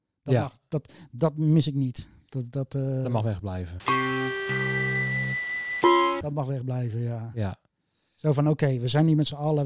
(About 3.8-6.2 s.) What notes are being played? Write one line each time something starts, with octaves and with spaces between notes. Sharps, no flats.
C3 G4 C#6
C2 B6
C#4 F4 C6 E6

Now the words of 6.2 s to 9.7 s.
dat mag wegblijven, ja. Ja, Zo van, oké, we zijn hier met z'n allen.